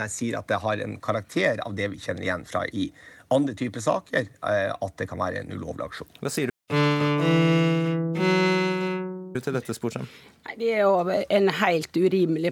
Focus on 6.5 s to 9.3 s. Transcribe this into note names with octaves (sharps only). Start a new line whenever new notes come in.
D3
E3
F#3